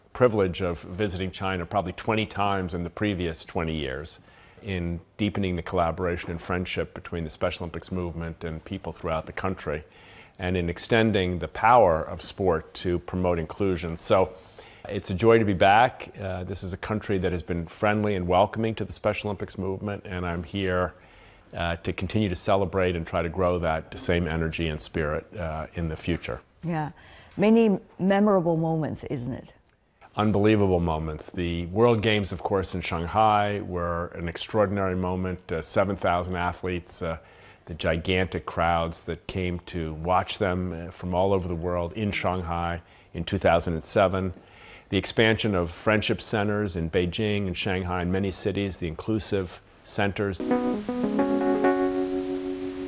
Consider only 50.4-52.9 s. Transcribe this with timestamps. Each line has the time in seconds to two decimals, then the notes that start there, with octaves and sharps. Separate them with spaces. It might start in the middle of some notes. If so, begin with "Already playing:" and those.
Already playing: B3 C#4 D#4 F#4
50.51 B3
50.74 G#3
50.89 B3
51.04 G#3 C#4
51.19 C#4 F#4
51.41 C#4 F#4
51.55 G#4
51.64 C#4 F#4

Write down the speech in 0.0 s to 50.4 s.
privilege of visiting China probably 20 times in the previous 20 years, in deepening the collaboration and friendship between the Special Olympics movement and people throughout the country, and in extending the power of sport to promote inclusion. So. It's a joy to be back. Uh, this is a country that has been friendly and welcoming to the Special Olympics movement, and I'm here uh, to continue to celebrate and try to grow that same energy and spirit uh, in the future. Yeah, many memorable moments, isn't it? Unbelievable moments. The World Games, of course, in Shanghai were an extraordinary moment. Uh, 7,000 athletes, uh, the gigantic crowds that came to watch them uh, from all over the world in Shanghai in 2007 the expansion of friendship centers in Beijing and Shanghai and many cities, the inclusive centers